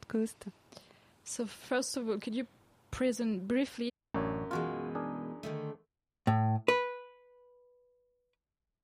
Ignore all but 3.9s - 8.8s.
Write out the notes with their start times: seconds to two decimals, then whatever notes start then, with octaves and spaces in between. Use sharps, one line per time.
4.14 A1 F#2 D4 C#5
4.51 B2 E3 G#3 F4 F#4
4.95 D4 G#4 A#4
5.43 D3 D#3 A3
6.27 A2
6.68 B4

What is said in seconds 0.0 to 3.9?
Coast? So, first of all, could you present briefly